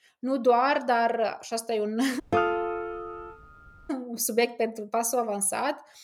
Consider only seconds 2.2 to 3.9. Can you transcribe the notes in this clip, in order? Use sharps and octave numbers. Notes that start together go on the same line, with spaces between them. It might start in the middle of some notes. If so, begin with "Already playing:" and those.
F4 A4 D#6 F6